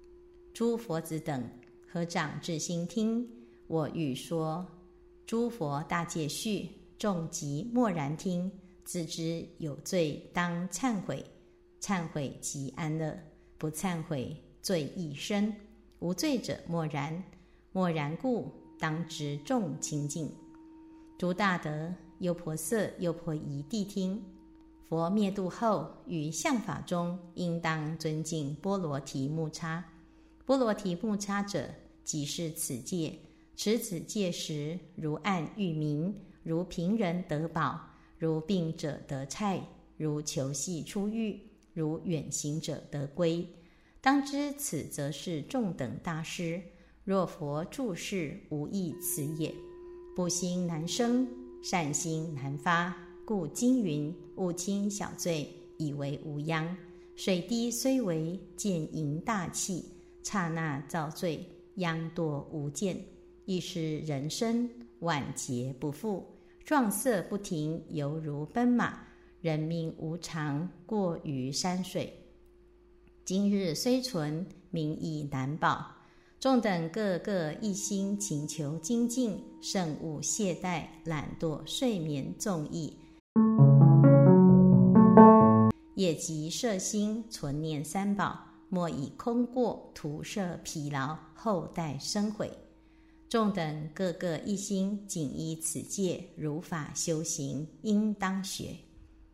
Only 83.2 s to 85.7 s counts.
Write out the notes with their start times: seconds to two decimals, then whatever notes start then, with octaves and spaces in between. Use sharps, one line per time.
83.36 A3
83.58 C#3
83.81 E3
84.04 C#4
84.26 F#3
84.49 C#2
84.72 B2
84.95 A3
85.17 A3
85.41 A2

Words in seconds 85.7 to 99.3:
业即摄心存念三宝，莫以空过徒设疲劳，后代生悔。众等个个一心，谨依此戒，如法修行，应当学。